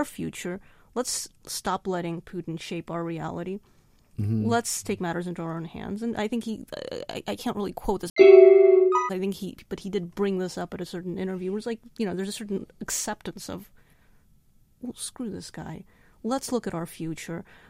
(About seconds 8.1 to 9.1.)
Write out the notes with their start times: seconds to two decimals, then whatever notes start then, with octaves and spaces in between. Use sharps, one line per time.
8.16 F#4 G4 E5 C7
8.92 B5 D#6